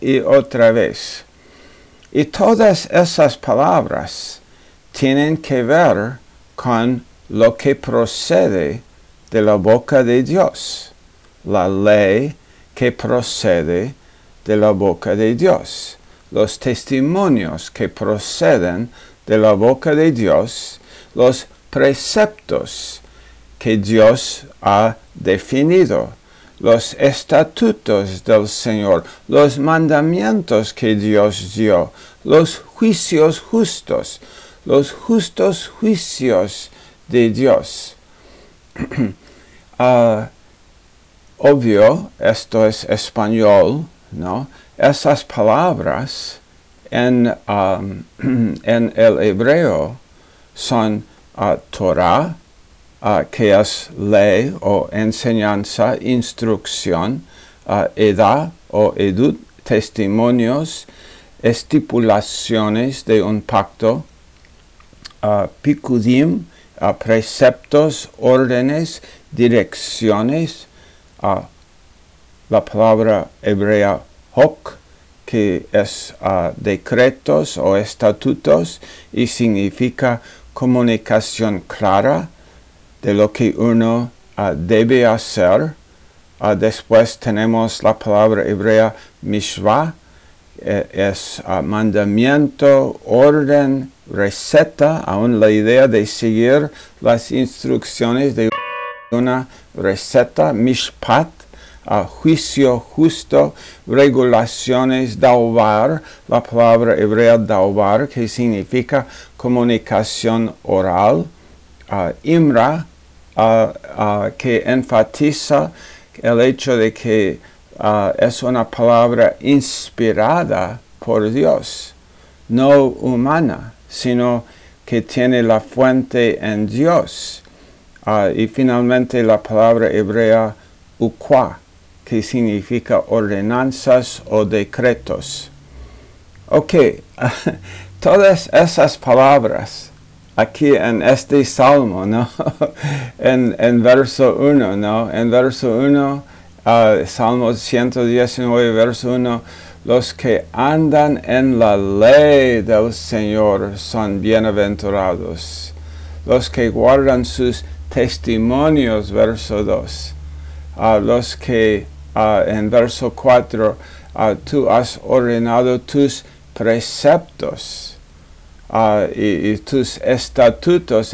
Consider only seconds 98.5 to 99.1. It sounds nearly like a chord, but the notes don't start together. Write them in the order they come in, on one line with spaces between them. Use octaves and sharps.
C#5 D5 B4